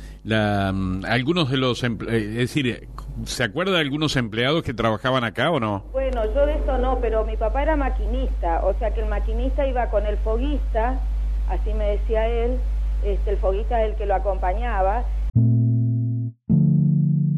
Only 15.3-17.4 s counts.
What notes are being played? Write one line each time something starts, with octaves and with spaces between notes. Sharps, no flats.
A#2 A3 C4
D3 F3 A3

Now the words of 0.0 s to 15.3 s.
la, mm, algunos de los, eh, es decir, ¿se acuerda de algunos empleados que trabajaban acá o no? Bueno, yo de eso no, pero mi papá era maquinista, o sea que el maquinista iba con el foguista, así me decía él, este, el foguista es el que lo acompañaba,